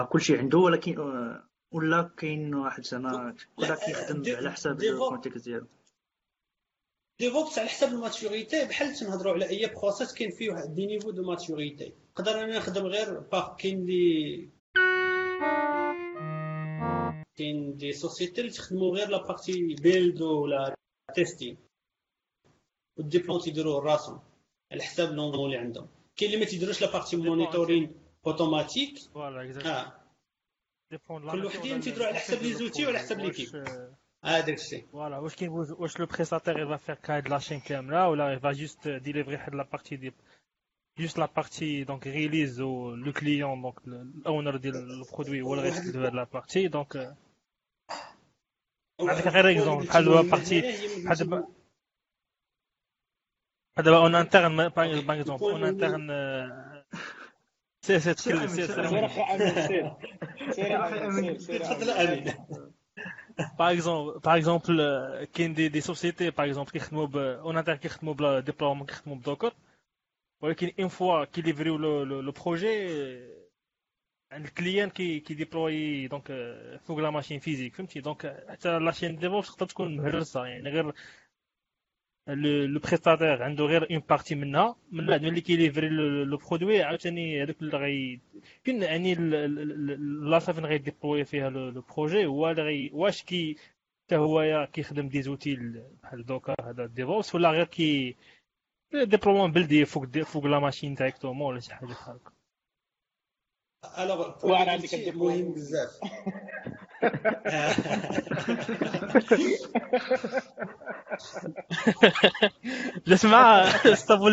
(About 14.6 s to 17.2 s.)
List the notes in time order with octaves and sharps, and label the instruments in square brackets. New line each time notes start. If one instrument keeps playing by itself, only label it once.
[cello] F#4 [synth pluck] F#6
[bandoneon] D4 [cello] D#4
[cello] F4
[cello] D#3 [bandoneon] D#5
[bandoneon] F2 A#3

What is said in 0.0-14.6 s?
كلشي عنده ولكن ولا كاين واحد زعما كل كيخدم على حساب ال contexte ديالو. DevOps على حسب ال maturité بحال تنهضروا على أي process كاين فيه واحد des niveaux de maturité نقدر أنا نخدم غير par كاين des